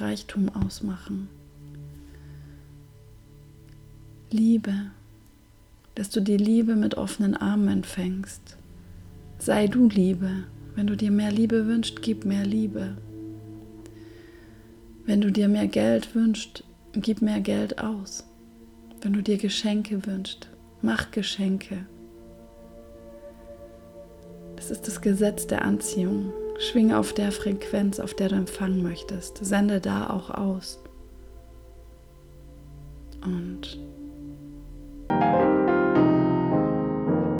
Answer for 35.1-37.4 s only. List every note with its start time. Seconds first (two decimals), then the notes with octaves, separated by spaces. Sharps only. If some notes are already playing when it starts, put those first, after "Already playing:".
Already playing: F1 D#2 D#3 G3 A#3 G5 A#5
35.21 F5 G#5
35.33 C5
35.39 D#2 D#3 G3 C4 G4 A#4
35.68 F4
35.95 C#2 C3 F3 D#4
36.51 D#2 D#3 G#3 C4
37.07 F1 F2 D#3 A#3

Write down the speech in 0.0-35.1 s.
Reichtum ausmachen. Liebe, dass du die Liebe mit offenen Armen empfängst. Sei du Liebe. Wenn du dir mehr Liebe wünschst, gib mehr Liebe. Wenn du dir mehr Geld wünschst, gib mehr Geld aus. Wenn du dir Geschenke wünschst, mach Geschenke. Das ist das Gesetz der Anziehung. Schwinge auf der Frequenz, auf der du empfangen möchtest. Sende da auch aus. Und